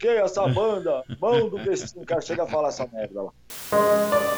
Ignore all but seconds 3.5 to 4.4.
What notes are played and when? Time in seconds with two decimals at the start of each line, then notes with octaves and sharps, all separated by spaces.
3.72 G#3
4.12 D5